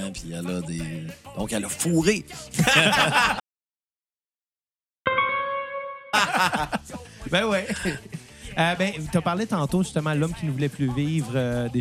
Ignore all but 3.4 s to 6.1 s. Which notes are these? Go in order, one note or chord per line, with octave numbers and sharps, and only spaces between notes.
C5
C#6
C#5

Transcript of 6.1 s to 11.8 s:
Ben ouais. Euh, ben, tu as parlé tantôt justement l'homme qui ne voulait plus vivre, euh, des